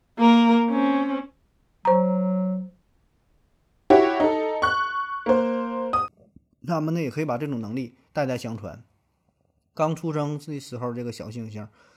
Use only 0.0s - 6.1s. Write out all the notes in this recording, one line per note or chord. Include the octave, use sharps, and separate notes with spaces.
A#3 A#4
C4 C#4
F#3 C5 A#5
E4 F#4 G4 C#5
D#4 A4
C#6 F#6
A#3 C5
D#6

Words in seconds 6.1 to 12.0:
他们呢也可以把这种能力代代相传。刚出生的时候，这个小猩猩，